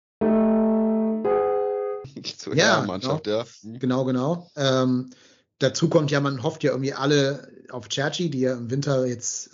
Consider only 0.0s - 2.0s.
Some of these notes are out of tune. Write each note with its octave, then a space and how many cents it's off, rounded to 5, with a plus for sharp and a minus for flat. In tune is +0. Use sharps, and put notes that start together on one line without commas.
A3 +0 D#4 -5 G4 +0
G#4 -10 C5 -45 F#5 +25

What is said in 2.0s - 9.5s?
Zur ja, Mannschaft, genau. ja. Genau, genau. Ähm, dazu kommt ja, man hofft ja irgendwie alle auf Cerci, die ja im Winter jetzt